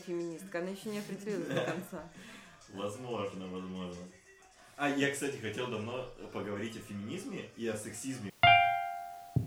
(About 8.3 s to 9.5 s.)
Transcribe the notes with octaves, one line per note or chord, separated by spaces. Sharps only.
F5 G5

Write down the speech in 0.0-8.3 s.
феминистка, она еще не определилась до конца. Возможно, возможно. А я, кстати, хотел давно поговорить о феминизме и о сексизме.